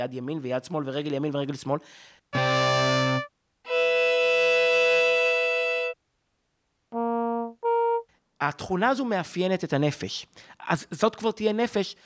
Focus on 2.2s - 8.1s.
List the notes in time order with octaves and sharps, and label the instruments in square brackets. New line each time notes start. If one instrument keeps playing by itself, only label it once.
[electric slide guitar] C3 C4 [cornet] D5
[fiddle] B4 E5
[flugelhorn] A#3
A#4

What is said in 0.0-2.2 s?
יד ימין ויד שמאל, ורגל ימין ורגל שמאל,